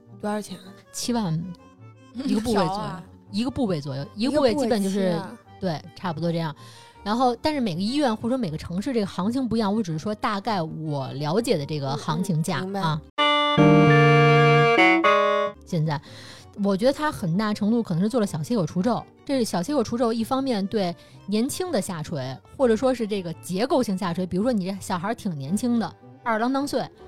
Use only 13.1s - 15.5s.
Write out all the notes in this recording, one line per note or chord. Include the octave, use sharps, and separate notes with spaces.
D4
D#3 G3 A#3 D4
D3 A6
F#3 E4
G#3 D5 C#6